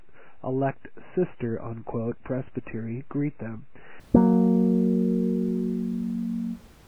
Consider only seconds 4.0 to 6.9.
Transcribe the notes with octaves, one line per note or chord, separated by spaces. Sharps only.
F#3 A#3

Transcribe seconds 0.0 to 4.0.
elect sister, unquote, presbytery, greet them.